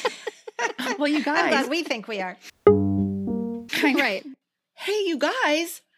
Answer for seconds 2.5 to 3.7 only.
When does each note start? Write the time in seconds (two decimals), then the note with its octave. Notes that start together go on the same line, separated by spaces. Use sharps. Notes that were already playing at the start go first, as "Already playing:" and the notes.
2.67 G2 G#4
2.98 G3
3.27 A#3